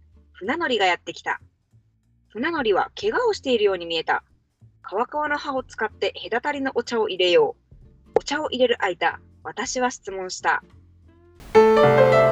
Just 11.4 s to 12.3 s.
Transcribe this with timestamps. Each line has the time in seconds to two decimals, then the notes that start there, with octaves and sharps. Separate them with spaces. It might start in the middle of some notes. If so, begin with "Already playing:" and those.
11.55 A3 A4
11.77 D5
11.83 C2
11.98 C5
12.12 E5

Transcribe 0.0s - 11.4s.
船乗りがやってきた。船乗りは怪我をしているように見えた。川川の葉を使って隔たりのお茶を入れよう。お茶を入れる間、私は質問した。